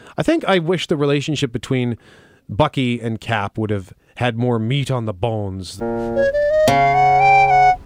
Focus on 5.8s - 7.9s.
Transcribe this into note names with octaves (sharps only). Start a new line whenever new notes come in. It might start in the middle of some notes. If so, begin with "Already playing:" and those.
Already playing: A#2
C#5
D5
D#5
C#3 F5
F#5
G5
G5
F#5